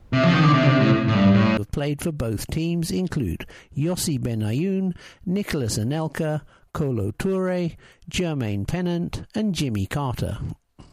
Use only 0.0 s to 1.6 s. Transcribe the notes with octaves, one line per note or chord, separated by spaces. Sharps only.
C3
F3
D#3
D3
C3
D3
C3
A2
A2
G2
A2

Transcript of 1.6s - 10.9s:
have played for both teams include Yossi Benayoun, Nicolas Anelka, Kolo Toure, Jermaine Pennant, and Jimmy Carter.